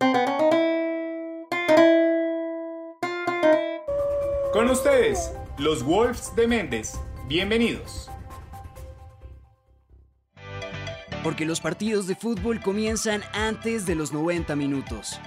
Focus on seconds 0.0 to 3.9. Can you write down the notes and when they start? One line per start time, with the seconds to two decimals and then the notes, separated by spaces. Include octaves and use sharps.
0.01 C4
0.14 B3
0.27 C#4
0.39 D#4
0.51 E4
1.52 F4
1.68 D#4
1.77 E4
3.03 F4
3.27 F4
3.43 D#4
3.53 E4